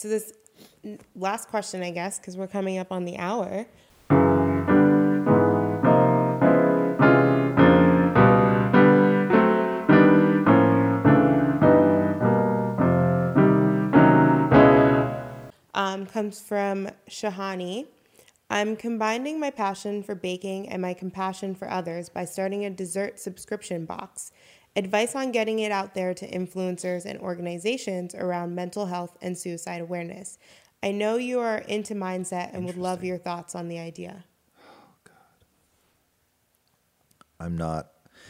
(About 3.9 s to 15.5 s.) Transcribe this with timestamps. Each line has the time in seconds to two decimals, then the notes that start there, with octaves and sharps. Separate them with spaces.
4.10 F#2 C#3 E3
4.68 D3 G3 B3 D4
5.26 G#2 E3 G#3 B3
5.83 C3 F3 A#3 D#4
6.41 C#3 F3 G#3 B3 E4
6.99 C3 E3 G#3 C#4 F4
7.57 F2 C#3 F3 A#3 D4
8.15 C#2 B2 G3
8.73 D3 G3 B3
9.30 F#3 A3 C4
9.89 D#3 G3 B3 D4
10.46 A2 F3 A#3 C#4
11.05 C#2 C#3 E3 A3 D4
11.61 G2 E3 G3 B3 D#4
12.20 B2 G3 A#3
12.78 F2 C3 F3
13.35 C3 D#3 G3
13.93 C3 D#3 F#3 A#3 C#4
14.51 C#2 B2 G#3 C#4 E4